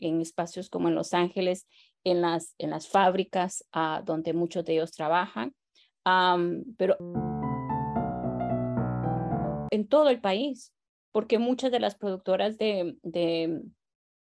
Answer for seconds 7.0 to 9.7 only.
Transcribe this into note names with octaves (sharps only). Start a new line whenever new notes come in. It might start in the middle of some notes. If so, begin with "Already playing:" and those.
Already playing: F3
D2
C3 B5
D2 A5
B1 F5
B2 E5
F5
B2 E5
B1
E3 G5
G5
D2 F5
D5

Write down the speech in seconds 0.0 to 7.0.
en espacios como en Los Ángeles, en las, en las fábricas ah, donde muchos de ellos trabajan, pero